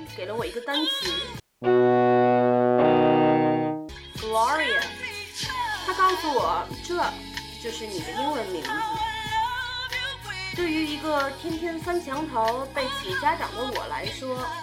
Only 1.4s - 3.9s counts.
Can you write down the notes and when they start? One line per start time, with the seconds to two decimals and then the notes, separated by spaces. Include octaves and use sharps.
1.64 B2 F#4
2.78 D#3